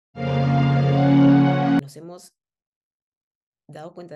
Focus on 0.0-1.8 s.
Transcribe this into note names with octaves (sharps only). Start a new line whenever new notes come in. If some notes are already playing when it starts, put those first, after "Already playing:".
F2 C#3 F3 A#3 F5
C#3 F3 A#3 C#4 F#5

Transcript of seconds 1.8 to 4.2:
nos hemos dado cuenta